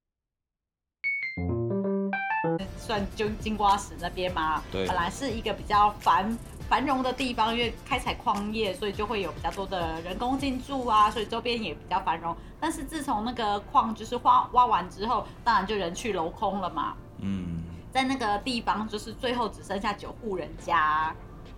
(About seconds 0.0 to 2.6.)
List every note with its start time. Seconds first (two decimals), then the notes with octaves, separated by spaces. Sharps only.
1.04 C#7
1.23 C7
1.37 F2
1.49 A#2
1.70 G3
1.84 G3
2.13 G5
2.30 A5
2.44 E3